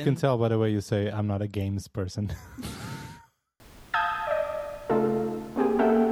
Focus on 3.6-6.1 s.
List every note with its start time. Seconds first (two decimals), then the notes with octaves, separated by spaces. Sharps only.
3.94 F5 A5 D#6 E6 G6 G#6
4.27 D5 D#5
4.90 C#3 A3 D#4 F4 A4
5.56 A#3 C4 G4 G#4
5.79 A#3 C#4 A4 E5 F#5 G5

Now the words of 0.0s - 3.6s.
you can tell by the way you say I'm not a games person.